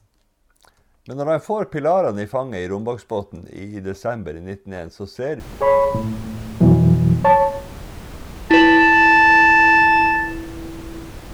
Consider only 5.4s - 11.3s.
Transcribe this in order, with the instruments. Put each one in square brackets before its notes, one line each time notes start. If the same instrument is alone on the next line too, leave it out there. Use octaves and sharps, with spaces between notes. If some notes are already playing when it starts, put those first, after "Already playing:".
[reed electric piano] G#4 C#5 B5
A2
F2 B2 E3 F#3
C#5 A5
[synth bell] E4 B4 [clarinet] A5